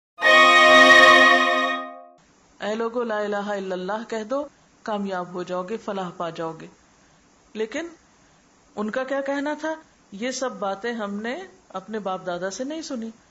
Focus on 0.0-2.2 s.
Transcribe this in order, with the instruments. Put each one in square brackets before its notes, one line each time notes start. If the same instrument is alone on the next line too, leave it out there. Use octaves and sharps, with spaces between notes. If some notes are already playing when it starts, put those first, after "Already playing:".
[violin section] C4 F4 D#5 C#6 D#6 A#6